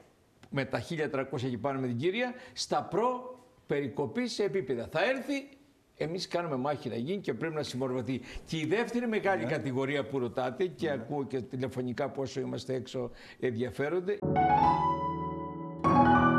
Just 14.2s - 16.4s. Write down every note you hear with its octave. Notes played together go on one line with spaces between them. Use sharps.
E2 D3 F#3
F#5
G#5
A5
B5
E2 B2 F#3 C#6
G#5
F#6
D6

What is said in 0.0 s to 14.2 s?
με τα 1300 και πάνω με την κυρία στα προ περικοπή σε επίπεδα. Θα έρθει, εμείς κάνουμε μάχη να γίνει και πρέπει να συμμορφωθεί. Και η δεύτερη μεγάλη κατηγορία που ρωτάτε και ακούω και τηλεφωνικά πόσο είμαστε έξω ενδιαφέρονται